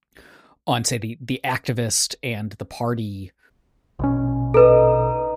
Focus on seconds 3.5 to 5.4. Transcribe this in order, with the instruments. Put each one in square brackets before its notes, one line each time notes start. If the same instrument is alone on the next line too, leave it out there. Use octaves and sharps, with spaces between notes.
[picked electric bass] A#1 B2 C#4
[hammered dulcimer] D#4 D#5 [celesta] A4 B4